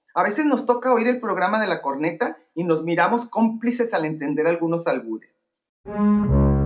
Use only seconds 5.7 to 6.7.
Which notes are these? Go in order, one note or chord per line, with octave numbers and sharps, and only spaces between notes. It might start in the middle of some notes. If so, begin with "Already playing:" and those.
G#3
C#2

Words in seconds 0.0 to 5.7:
A veces nos toca oír el programa de la corneta y nos miramos cómplices al entender algunos albures.